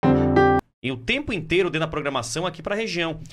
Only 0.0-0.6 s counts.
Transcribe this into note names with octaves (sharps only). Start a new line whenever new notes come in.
F2 D3 G3 C4
G4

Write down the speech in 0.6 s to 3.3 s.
e o tempo inteiro dentro da programação aqui para a região.